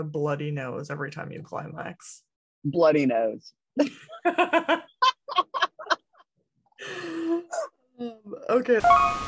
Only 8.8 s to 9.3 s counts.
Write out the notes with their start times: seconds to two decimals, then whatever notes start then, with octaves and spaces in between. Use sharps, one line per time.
8.84 F5
8.90 C#6
8.96 D#6